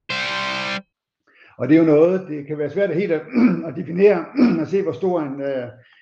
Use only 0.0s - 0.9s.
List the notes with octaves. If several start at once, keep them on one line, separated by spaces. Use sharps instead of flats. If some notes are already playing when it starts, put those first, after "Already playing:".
G3 C5